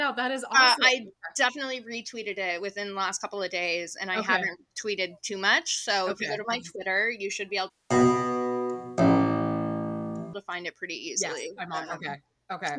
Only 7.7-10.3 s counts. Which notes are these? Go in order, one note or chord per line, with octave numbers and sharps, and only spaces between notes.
B2
A1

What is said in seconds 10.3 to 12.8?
to find it pretty yes, easily. I'm on. Um, Okay. Okay.